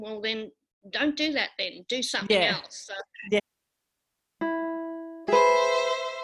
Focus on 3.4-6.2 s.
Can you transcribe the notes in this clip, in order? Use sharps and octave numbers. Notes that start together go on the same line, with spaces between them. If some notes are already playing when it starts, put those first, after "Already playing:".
E4
G#4 B4 C5 E5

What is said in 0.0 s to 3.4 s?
Well, then don't do that. Then do something yeah. else. So, yeah.